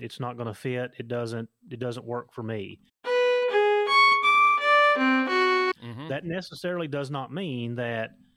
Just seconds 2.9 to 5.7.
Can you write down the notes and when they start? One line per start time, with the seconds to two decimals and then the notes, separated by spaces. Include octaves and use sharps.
3.05 B4
3.50 G#4
3.88 C#6
4.24 D6
4.60 D5
4.97 C4
5.29 F#4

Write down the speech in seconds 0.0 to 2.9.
It's not going to fit. It doesn't. It doesn't work for me.